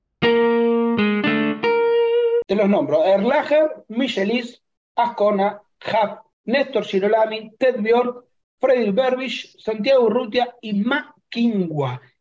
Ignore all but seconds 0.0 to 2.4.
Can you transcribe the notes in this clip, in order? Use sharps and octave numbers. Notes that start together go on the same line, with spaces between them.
A#3 A#4
G#3
A3 D4
A#4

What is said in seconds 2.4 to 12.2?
Te los nombro. Erlacher, Michelis, Ascona, Hack, Néstor Girolami, Ted Bjork, Freddy Berbich, Santiago Urrutia y Maquingua.